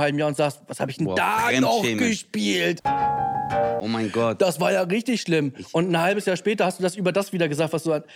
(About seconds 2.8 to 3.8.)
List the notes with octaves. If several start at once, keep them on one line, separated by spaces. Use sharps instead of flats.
C#3 F#3 A#3 C#4 G#5
G#5
G5
G#5
A#2 F3 A#3 D4 G5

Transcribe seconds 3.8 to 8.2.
Oh mein Gott. Das war ja richtig schlimm. Und ein halbes Jahr später hast du das über das wieder gesagt, was du also